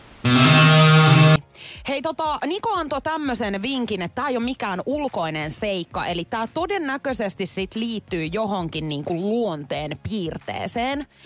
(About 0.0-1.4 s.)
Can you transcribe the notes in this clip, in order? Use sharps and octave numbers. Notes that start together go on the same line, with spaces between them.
B2
C3
D#3
C3
D#3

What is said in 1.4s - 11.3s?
Okay. Hei tota, Niko antoi tämmöisen vinkin, että tämä ei ole mikään ulkoinen seikka. Eli tämä todennäköisesti sit liittyy johonkin niinku luonteen piirteeseen.